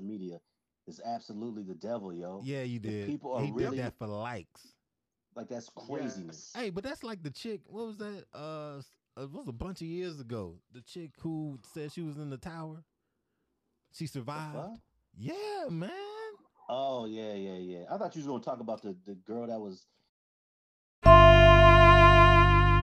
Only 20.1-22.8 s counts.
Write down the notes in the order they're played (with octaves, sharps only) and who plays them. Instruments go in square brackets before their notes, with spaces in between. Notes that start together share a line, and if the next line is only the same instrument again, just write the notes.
[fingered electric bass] G1 [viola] F4 [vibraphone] E5 C6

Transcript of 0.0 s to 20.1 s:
media is absolutely the devil, yo. Yeah, you If did. people are he really did that for likes. like that's craziness. Hey, but that's like the chick. What was that? Uh, it was a bunch of years ago. The chick who said she was in the tower. She survived. Yeah, man. Oh yeah, yeah, yeah. I thought you was gonna talk about the the girl that was